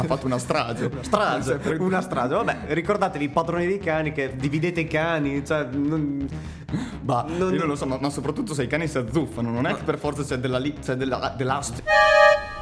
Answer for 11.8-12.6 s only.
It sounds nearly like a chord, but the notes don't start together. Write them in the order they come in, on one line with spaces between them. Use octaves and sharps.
D#5 G#5 D5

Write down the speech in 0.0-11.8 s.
fatto una strage. una strage, una strage. Vabbè, ricordatevi padroni dei cani che dividete i cani, cioè non- Bah, Non- io non lo so, ma, ma soprattutto se i cani si azzuffano, non è che per forza c'è, della li- c'è della, dell'astio.